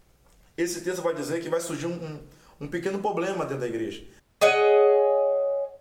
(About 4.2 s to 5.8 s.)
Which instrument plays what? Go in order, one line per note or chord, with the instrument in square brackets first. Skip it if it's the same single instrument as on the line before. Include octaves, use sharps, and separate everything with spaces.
[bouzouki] G#4 C#5 D#5 F#5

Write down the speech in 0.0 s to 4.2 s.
Esse texto vai dizer que vai surgir um, um, um pequeno problema dentro da igreja.